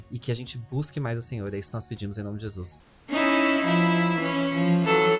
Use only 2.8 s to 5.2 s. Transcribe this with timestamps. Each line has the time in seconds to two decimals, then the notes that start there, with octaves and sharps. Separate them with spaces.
3.10 C#4 D#4 E4
3.64 F3 E4
4.18 E3 C#4
4.54 F3
4.85 E3 F#3 A4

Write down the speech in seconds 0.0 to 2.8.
e que a gente busque mais o Senhor. É isso que nós pedimos em nome de Jesus.